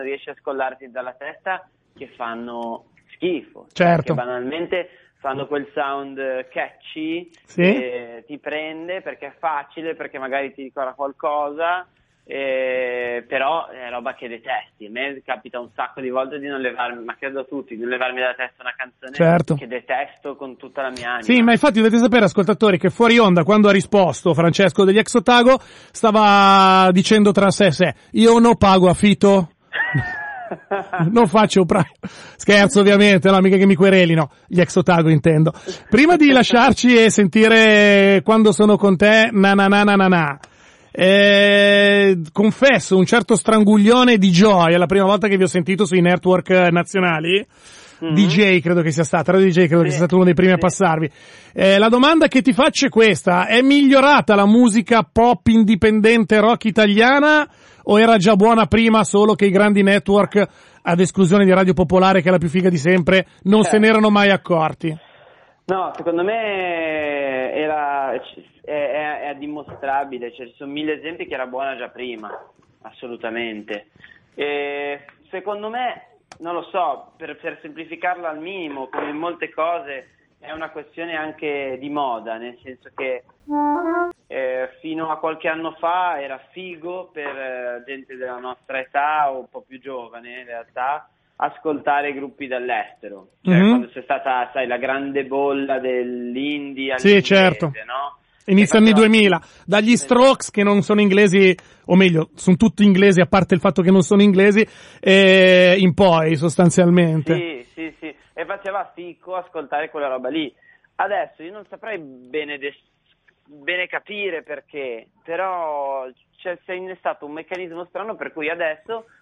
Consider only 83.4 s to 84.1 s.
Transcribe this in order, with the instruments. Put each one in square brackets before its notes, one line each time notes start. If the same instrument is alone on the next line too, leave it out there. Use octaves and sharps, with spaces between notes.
[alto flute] D4
F4
E4
F4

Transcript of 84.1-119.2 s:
eh, fino a qualche anno fa era figo per eh, gente della nostra età o un po' più giovane in realtà ascoltare gruppi dall'estero. Cioè, Mhm. quando c'è stata, sai, la grande bolla dell'indie Sì, certo. no? Inizio anni faceva- 2000, dagli Esatto. Strokes che non sono inglesi, o meglio, sono tutti inglesi a parte il fatto che non sono inglesi, eh, in poi sostanzialmente. Sì, sì, sì, e faceva fico ascoltare quella roba lì. Adesso io non saprei bene, des- bene capire perché, però c'è, si è innestato un meccanismo strano per cui adesso